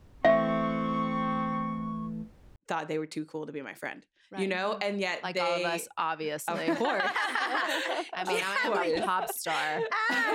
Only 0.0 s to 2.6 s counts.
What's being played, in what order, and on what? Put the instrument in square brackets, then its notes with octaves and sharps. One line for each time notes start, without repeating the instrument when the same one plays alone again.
[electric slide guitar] E3 A3 [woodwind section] C4 C#6 [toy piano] E5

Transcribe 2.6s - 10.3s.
thought they were too cool to be my friend, right. you know? And yet like they, all of us, obviously. Of course. I mean, I'm a pop star.